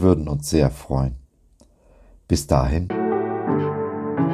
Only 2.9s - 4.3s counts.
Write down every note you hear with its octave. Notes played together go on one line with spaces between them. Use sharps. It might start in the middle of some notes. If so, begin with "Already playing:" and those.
Already playing: A2 F#3 A3 F#4
G4
G2 D3 A3
C#3 E3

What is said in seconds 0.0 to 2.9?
würden uns sehr freuen. Bis dahin,